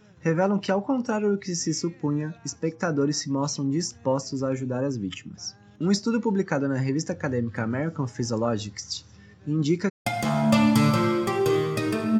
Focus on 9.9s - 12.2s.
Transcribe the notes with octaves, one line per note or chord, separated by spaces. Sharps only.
F5
D2
D4
D3
F3
G4
D#3
D#4
A3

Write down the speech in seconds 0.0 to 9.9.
revelam que, ao contrário do que se supunha, espectadores se mostram dispostos a ajudar as vítimas. Um estudo publicado na revista acadêmica American Physiologist indica